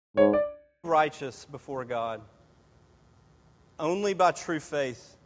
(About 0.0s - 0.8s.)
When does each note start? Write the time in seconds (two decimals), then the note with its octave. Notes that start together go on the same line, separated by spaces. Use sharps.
0.17 G#2 C#5
0.33 D5